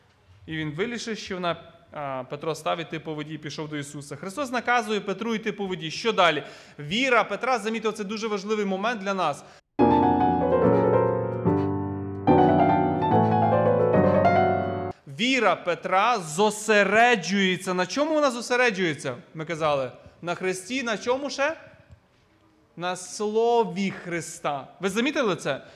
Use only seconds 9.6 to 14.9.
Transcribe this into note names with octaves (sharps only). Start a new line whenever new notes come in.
F2 C3 F3 A#3 D4 G#5
A5
F#5 G#5
F#5 G#5
B4 C#5
A#4 C5
A#2 F#3 A#3 C#4 A4 B4
G#4 A#4
A4 B4
A#4 C5
G2 D3 G3
F#2 D#3 F#3 B3 D4 G5 A5
F#5 G#5
E5 F#5
F5 G5
G5 A5
A5
A2 E3 A3 F#5 G#5
F#5 G#5
F5 G5
C5 D5
B4 C#5
A4 B4
G2 D3 F#3 C#5 D#5
C5 D5
C#5 D#5
D#5 F5
E5 F#5